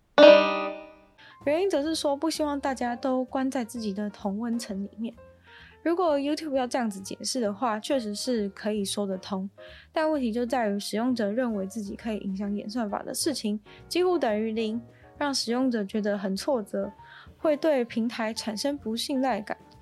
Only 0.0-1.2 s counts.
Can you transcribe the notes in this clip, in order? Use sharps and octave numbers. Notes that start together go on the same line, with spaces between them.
G3 D4 D#4